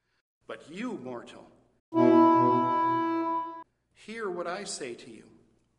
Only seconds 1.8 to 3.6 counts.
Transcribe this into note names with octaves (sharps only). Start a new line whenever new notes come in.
B2 E4
B2